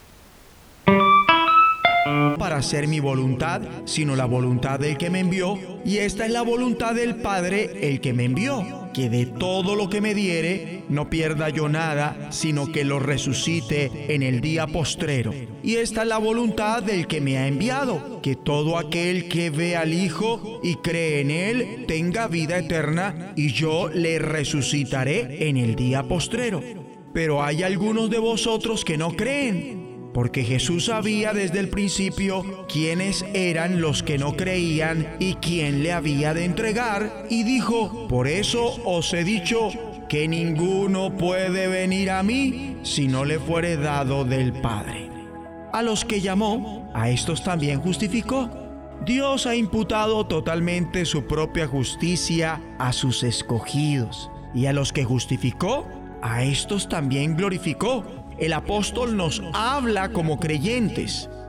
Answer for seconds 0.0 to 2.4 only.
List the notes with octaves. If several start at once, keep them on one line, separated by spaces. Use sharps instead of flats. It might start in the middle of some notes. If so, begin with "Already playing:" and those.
G3
D6
E4
E6
F5
D3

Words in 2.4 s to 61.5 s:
para hacer mi voluntad, sino la voluntad del que me envió, y esta es la voluntad del Padre el que me envió que de todo lo que me diere no pierda yo nada, sino que lo resucite en el día postrero. Y esta es la voluntad del que me ha enviado, que todo aquel que ve al Hijo y cree en Él tenga vida eterna, y yo le resucitaré en el día postrero. Pero hay algunos de vosotros que no creen porque Jesús sabía desde el principio quiénes eran los que no creían y quién le había de entregar, y dijo, por eso os he dicho que ninguno puede venir a mí si no le fuere dado del Padre. A los que llamó, a estos también justificó. Dios ha imputado totalmente su propia justicia a sus escogidos, y a los que justificó, a estos también glorificó el apóstol nos habla como creyentes,